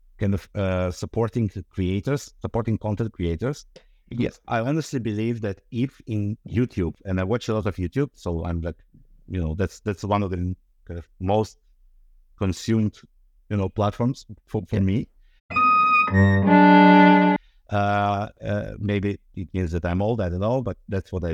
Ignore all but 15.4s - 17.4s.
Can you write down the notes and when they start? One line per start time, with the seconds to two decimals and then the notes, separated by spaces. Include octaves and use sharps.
15.52 D#6
16.10 G2 A#6
16.43 F#3 G#3 D4